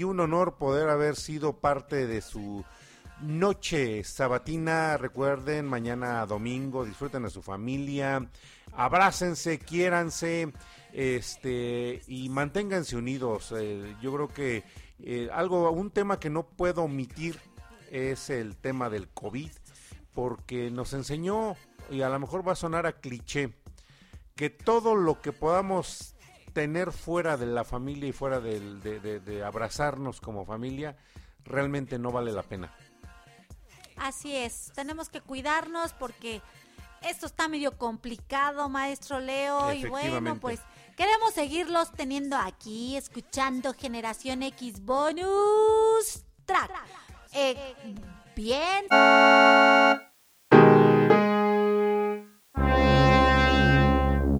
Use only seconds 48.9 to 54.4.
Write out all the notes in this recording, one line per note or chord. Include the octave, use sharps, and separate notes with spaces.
A3 C#4 F#5 F6
B2 D#3 G#3 G4
G#3 G#4
C#2 C4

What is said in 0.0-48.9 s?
un honor poder haber sido parte de su noche sabatina. Recuerden, mañana domingo, disfruten a su familia, abrácense, quiéranse, este, y manténganse unidos. Eh, yo creo que eh, algo, un tema que no puedo omitir es el tema del COVID, porque nos enseñó, y a lo mejor va a sonar a cliché, que todo lo que podamos tener fuera de la familia y fuera de abrazarnos como familia, realmente no vale la pena. Así es, tenemos que cuidarnos porque esto está medio complicado, maestro Leo. Y bueno, pues queremos seguirlos teniendo aquí, escuchando Generación X Bonus Track. Eh, bien,